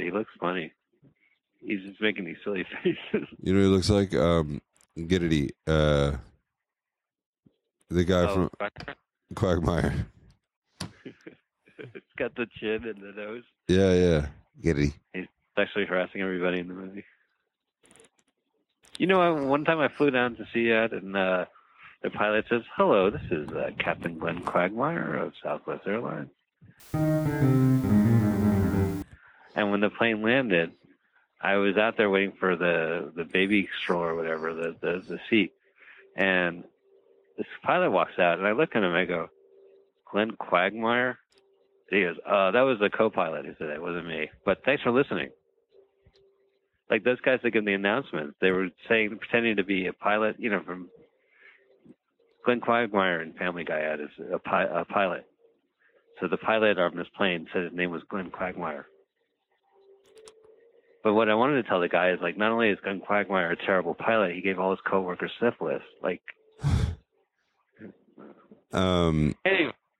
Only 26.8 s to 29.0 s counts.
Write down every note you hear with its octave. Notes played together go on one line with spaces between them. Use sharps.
D#3
D3
C3
G2
G#2
A#2
G#2
G2
G#2
G2
F2
G2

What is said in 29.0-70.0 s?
And when the plane landed, I was out there waiting for the the baby stroller or whatever, the the, the seat, and this pilot walks out, and I look at him, and I go, "Glenn Quagmire." He goes, "Uh, that was the co-pilot." He said, "It wasn't me." But thanks for listening like those guys that give the announcements, they were saying, pretending to be a pilot, you know, from Glenn Quagmire and Family Guy had is a, pi- a pilot. So the pilot on this plane said his name was Glenn Quagmire. But what I wanted to tell the guy is like, not only is Glenn Quagmire a terrible pilot, he gave all his coworkers syphilis. Like, Um, anyway,